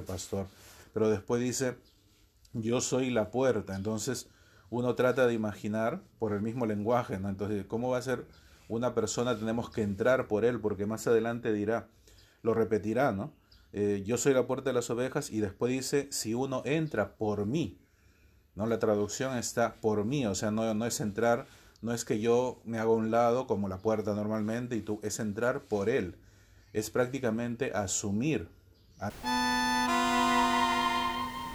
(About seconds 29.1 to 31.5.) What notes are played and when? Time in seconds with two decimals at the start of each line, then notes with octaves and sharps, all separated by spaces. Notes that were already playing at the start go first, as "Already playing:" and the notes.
29.25 B3 A5
29.88 F4 A#5 C6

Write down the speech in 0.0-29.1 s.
pastor. Pero después dice, yo soy la puerta. Entonces uno trata de imaginar por el mismo lenguaje, ¿no? Entonces, ¿cómo va a ser una persona tenemos que entrar por él, porque más adelante dirá, lo repetirá, ¿no? Eh, yo soy la puerta de las ovejas y después dice, si uno entra por mí, ¿no? La traducción está por mí, o sea, no, no es entrar, no es que yo me haga un lado como la puerta normalmente y tú, es entrar por él, es prácticamente asumir a